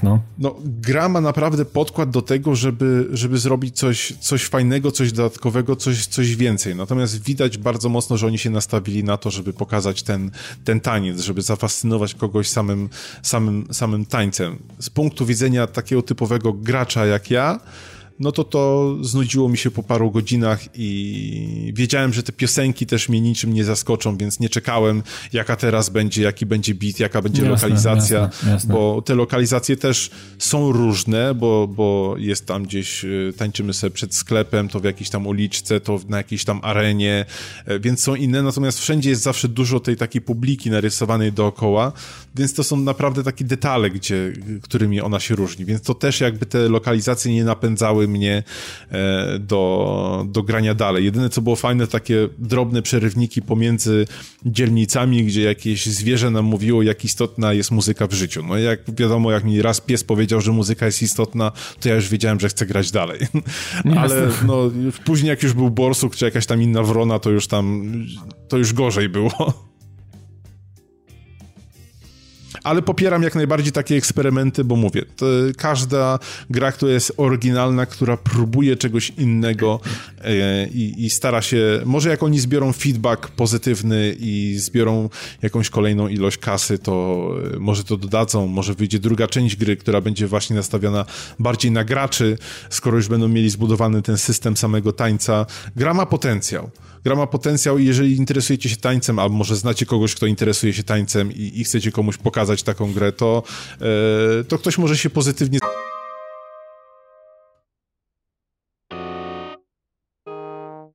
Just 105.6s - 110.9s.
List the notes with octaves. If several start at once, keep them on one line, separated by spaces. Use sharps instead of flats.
C5 D#5 C6 D6 D#6 A#6
F2 D4 F#4 D#5
D#3 G#4